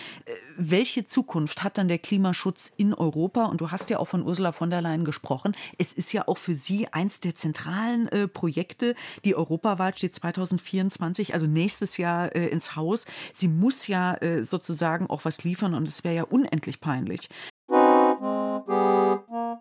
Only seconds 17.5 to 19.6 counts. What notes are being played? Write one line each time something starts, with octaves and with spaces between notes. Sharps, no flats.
C4 C#4 D#4 F#4 B4
G#3 C4
G3 B3 G4 G#4
A#3